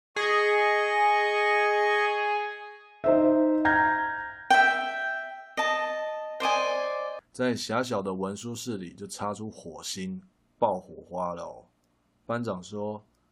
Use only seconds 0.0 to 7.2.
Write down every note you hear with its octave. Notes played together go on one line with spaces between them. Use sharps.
G#4 D#5 C#6
D#4 C5 E5
A#5 F6 G6 G#6 A#6
E5 G5
D#5 A5
C5 D5 D#5 G#5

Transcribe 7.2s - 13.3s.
在狭小的文书室里就擦出火星，爆火花了哦。班长说